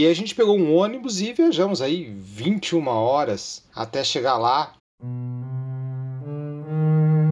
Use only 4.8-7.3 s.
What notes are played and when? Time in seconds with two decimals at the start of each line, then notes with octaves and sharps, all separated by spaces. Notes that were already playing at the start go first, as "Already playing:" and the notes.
5.01 B2
5.41 C3
6.25 D3
6.66 D#3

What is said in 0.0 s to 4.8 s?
aí a gente pegou um ônibus e viajamos aí 21 horas até chegar lá.